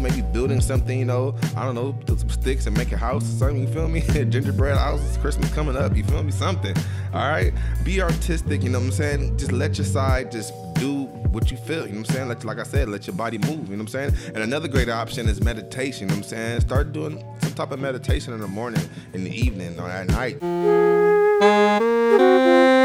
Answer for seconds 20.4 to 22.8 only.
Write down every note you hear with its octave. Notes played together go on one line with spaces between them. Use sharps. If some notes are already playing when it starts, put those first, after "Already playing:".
Already playing: F3
G#4
G#3
A#3
G#4
C4 F#4
F4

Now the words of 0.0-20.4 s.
Maybe building something. You know, I don't know, some sticks and make a house or something. You feel me? Gingerbread houses, Christmas coming up. You feel me? Something. All right. Be artistic. You know what I'm saying? Just let your side just what you feel. You know what I'm saying? Like, like I said, let your body move. You know what I'm saying? And another great option is meditation. You know what I'm saying? Start doing some type of meditation in the morning, in the evening, or at night.